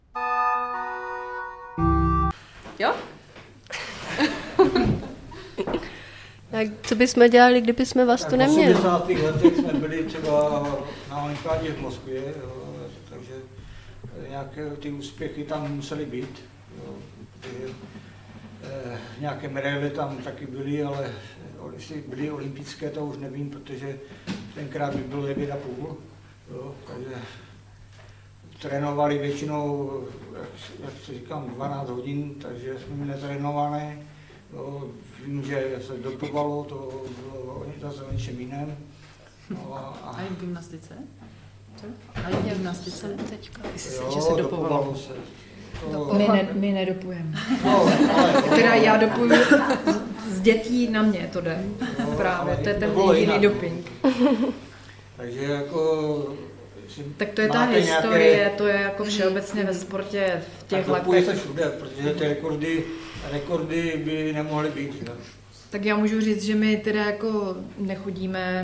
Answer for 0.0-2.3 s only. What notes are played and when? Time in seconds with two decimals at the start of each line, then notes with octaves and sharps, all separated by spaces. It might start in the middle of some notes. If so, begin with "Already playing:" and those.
0.15 B3 A5 D#6
0.74 F#4 B4 A#5
1.78 G#1 C#2 E3 G4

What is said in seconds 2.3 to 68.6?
Jo? Tak co bychom dělali, kdyby jsme vás tu Tak neměli? V 80. letech jsme byli třeba na olympiádě v Moskvě, jo, takže nějaké ty úspěchy tam musely být. Jo, eh, nějaké medaile tam taky byly, ale jestli byly olympijské, to už nevím, protože tenkrát by bylo 9,5. Jo, takže trénovali většinou, jak, jak si říkám, 12 hodin, takže jsme netrénované. Jo, vím, že se dopovalo, to bylo zase o něčem jiném. No, a a, i v gymnastice? Co? A i v gymnastice? teďka. jo, že se dopovalo. se. To, My, ne, my nedopujeme. no, ale, Teda já dopuju z dětí na mě to jde. No, Právě, to je ten jediný doping. takže jako... Tak to je ta historie, to je jako všeobecně ve sportě v těch tak dopuje se letech. všude, protože ty rekordy, rekordy by nemohly být. Ne? Tak já můžu říct, že my teda jako nechodíme